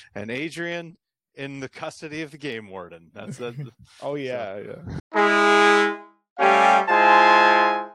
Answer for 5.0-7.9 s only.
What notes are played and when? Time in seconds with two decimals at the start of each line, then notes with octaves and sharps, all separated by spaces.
5.15 G#3 E4 G#4
6.39 G3 A3 C#4 G4 F5 G#5
6.89 G#3 E4 F4 C5 G#5 A5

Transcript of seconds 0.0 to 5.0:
and Adrian in the custody of the Game Warden. That's it. oh yeah, yeah.